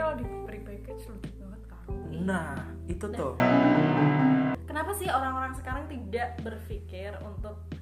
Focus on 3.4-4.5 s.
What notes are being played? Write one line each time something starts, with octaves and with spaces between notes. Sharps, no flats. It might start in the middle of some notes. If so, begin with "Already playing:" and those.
Already playing: C2 B2 F#3 B3 E4
C#4
D4
D#3 D#4
D3 D4
C4